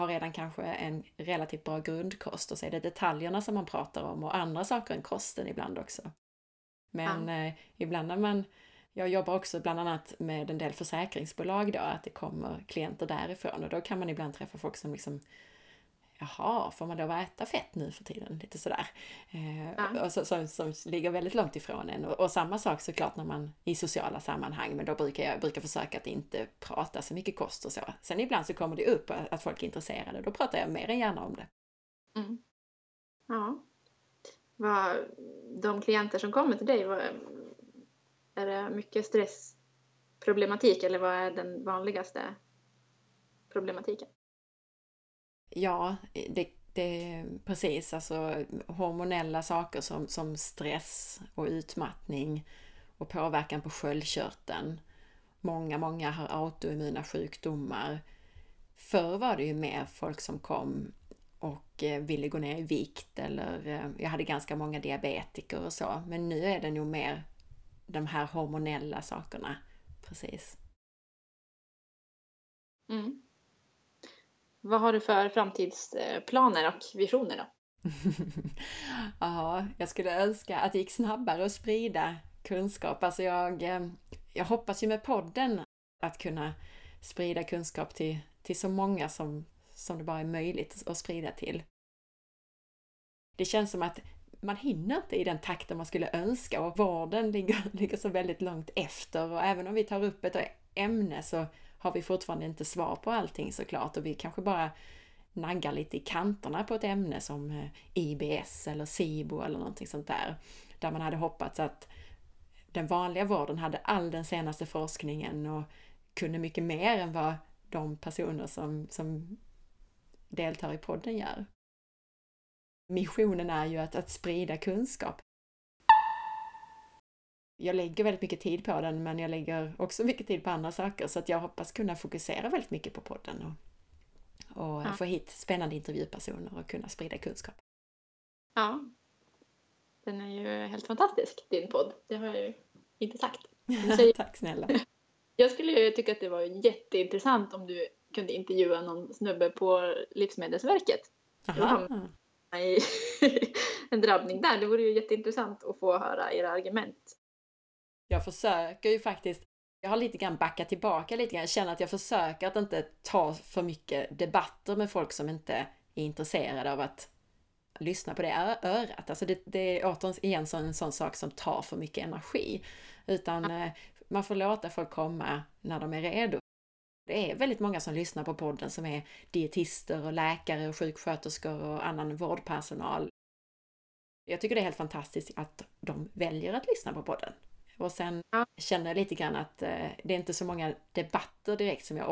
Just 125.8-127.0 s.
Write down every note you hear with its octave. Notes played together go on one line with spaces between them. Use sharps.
A5